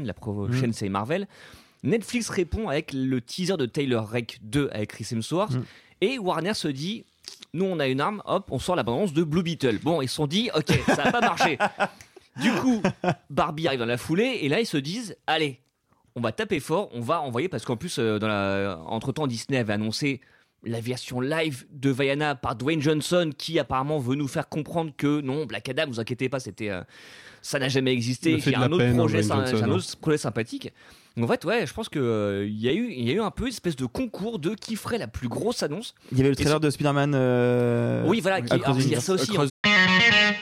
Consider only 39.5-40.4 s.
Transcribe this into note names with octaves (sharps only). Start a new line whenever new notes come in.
G#3
F#3
F#3
A#3
G#3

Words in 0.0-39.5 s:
la prochaine Mm. série Marvel. Netflix répond avec le teaser de Taylor Rake 2 avec Chris Hemsworth Mm. et Warner se dit nous on a une arme, hop, on sort l'abondance de Blue Beetle. Bon, ils se sont dit ok, ça va pas marcher. Du coup, Barbie arrive dans la foulée et là ils se disent allez, on va taper fort, on va envoyer parce qu'en plus euh, dans la entre temps Disney avait annoncé la version live de Vaiana par Dwayne Johnson qui apparemment veut nous faire comprendre que non Black Adam vous inquiétez pas c'était euh, ça n'a jamais existé il y a un autre peine, projet Johnson, un hein. autre projet sympathique Donc, en fait ouais je pense que euh, il y a eu il y a eu un peu une espèce de concours de qui ferait la plus grosse annonce Il y avait le Et trailer de Spider-Man. euh, oui, voilà, qui, Across alors, the il y a ça aussi Across en the